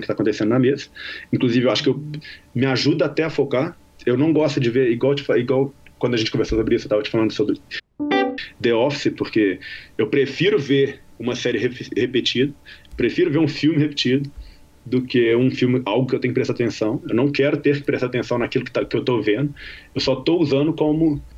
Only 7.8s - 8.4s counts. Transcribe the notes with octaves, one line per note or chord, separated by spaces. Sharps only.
D4
B3 C#4 G4